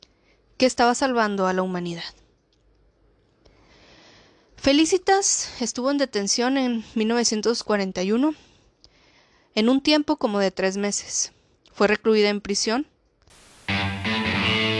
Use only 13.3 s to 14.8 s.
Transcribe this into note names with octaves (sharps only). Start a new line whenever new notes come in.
G2
A2
F#2
G2
A2